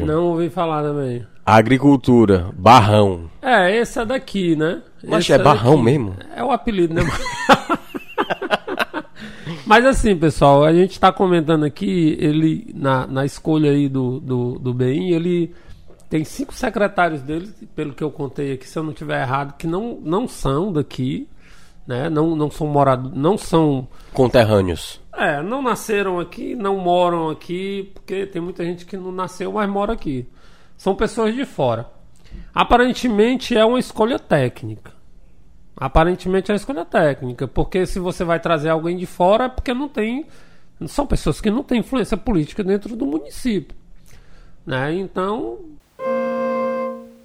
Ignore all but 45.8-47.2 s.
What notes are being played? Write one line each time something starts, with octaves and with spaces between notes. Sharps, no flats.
A#3 C5